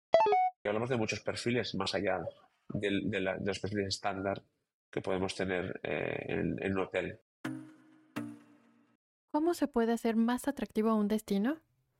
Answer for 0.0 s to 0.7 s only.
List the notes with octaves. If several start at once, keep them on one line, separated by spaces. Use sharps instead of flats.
E5
A5
G#4
F#5